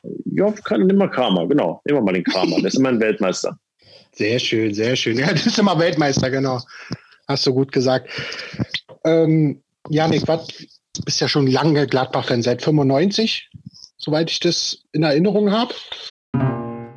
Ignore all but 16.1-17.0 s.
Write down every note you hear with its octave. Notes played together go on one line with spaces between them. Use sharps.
C#3
C3
A#2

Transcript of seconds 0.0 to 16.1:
ja, kann, nimm mal Kramer, genau. Nehmen wir mal den Kramer. Der ist immer ein Weltmeister. Sehr schön, sehr schön. Ja, das ist immer Weltmeister, genau. Hast du gut gesagt. Ähm, Janik, was bist ja schon lange Gladbach-Fan, seit 95, soweit ich das in Erinnerung habe.